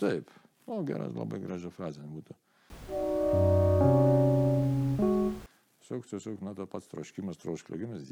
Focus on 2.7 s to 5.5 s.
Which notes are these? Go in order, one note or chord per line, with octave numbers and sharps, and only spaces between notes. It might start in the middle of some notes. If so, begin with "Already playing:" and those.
D#4 F#4 D5
F#2
C3 C#4
G#3 F#4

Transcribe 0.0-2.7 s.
Taip. O, geras, labai gražia frazė būtų.